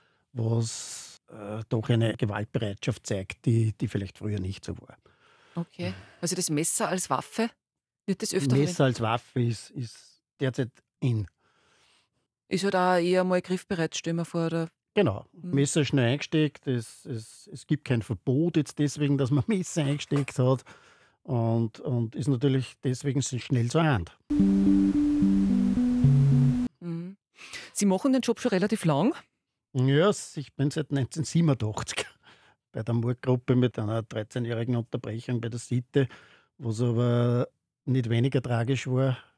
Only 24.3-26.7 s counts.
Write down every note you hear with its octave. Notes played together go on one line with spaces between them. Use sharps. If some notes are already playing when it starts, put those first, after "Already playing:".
Already playing: D4
G3
D4
D4
G3
B3
B3
C#3
B3